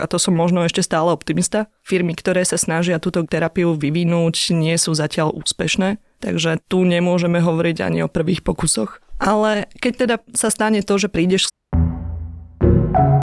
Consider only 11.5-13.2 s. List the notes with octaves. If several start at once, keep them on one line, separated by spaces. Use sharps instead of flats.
A#1 E2
G#1 E2 A#2 D#3 F#3
C#3 E5 F#5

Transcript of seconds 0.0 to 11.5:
a to som možno ešte stále optimista. Firmy, ktoré sa snažia túto terapiu vyvinúť, nie sú zatiaľ úspešné, takže tu nemôžeme hovoriť ani o prvých pokusoch. Ale keď teda sa stane to, že prídeš